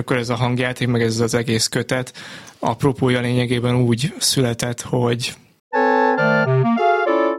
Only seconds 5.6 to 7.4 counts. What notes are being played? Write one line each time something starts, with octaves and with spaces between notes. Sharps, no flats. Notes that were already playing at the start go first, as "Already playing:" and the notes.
C4 A4 B4 C#5 G#5 A5
D#3 A3 C5 D5 A5 F6
C3
A#3
F#4 G#4 A4 F5
C#4 E4 F4 A4 C#5 D5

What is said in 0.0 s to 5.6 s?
akkor ez a hangjáték, meg ez az egész kötet apropója lényegében úgy született, hogy